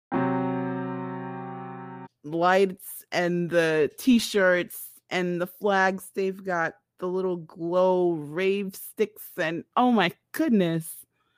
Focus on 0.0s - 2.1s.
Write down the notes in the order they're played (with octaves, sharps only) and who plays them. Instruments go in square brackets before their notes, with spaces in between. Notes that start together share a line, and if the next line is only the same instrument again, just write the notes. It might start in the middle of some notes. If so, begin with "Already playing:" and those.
[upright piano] C3 F#3 C4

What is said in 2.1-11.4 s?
lights and the t-shirts and the flags they've got the little glow rave sticks and oh my goodness.